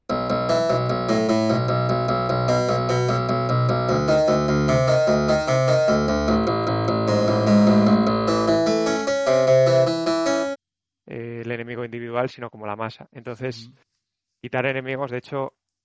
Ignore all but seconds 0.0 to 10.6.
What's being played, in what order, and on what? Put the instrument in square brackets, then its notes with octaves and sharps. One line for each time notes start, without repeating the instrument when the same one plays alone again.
[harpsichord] B1
B1
E3
B1
B1
A2
A2
B1
B1
B1
B1
B1
B2
B1
B2
B1
B1
B1
B1
D2
D#3
D2
D2
C3
D#3
D2
D#3
C3
D#3
D2
D2
A1
A1
A1
A1
G#2
A1
G#2
A1
A1
A1
E3
E3
A3
C#4
C#4
C3
C3
E3
E3
E3
C#4